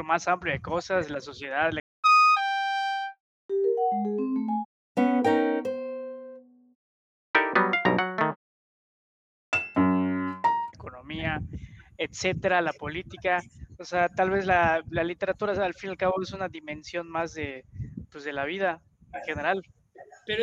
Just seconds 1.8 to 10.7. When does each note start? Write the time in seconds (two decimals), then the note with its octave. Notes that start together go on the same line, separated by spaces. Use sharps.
2.04 D#6
2.37 G5
3.49 G4
3.64 A#4
3.77 F#5
3.92 G#3
4.05 G#4
4.18 C4
4.36 A3
4.48 G#5
4.97 B3 C#4
5.24 C#4 D#4 A#4 G5
5.65 C5
7.35 D#4 E4 G4 A4 A#4 D5
7.55 F#3 G3 B3
7.73 F5
7.85 B1 G2 B2 A#5
7.99 F#3 F#5
8.18 D#3 A3
9.53 E7
9.76 F#2
10.44 A#5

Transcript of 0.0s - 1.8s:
más amplio de cosas, la sociedad, la